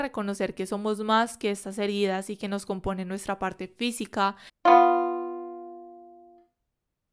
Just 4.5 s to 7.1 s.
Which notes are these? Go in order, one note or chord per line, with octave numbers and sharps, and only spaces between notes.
B3 F4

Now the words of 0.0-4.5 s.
reconocer que somos más que estas heridas y que nos compone nuestra parte física,